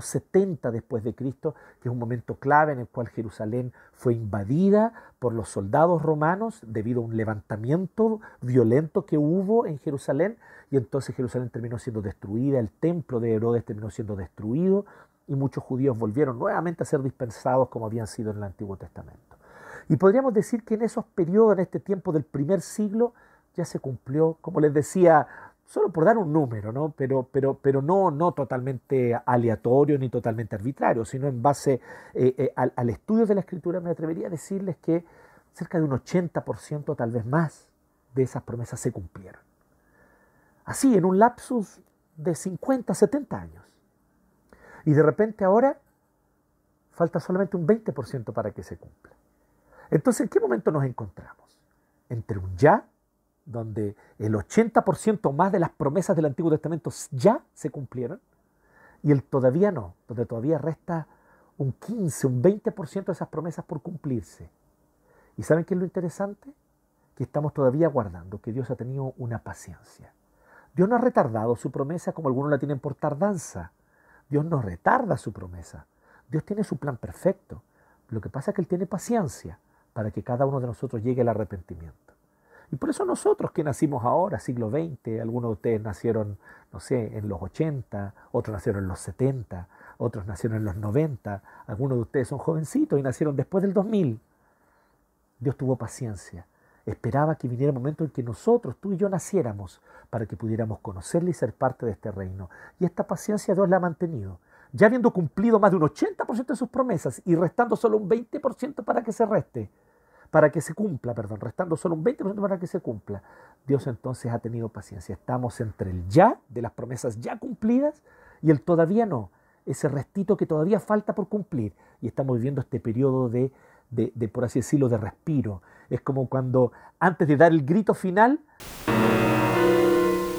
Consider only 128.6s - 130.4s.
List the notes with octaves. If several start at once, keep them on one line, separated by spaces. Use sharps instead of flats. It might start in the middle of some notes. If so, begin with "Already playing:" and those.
B1 A2 F#3 D#4 A#4
F4 B4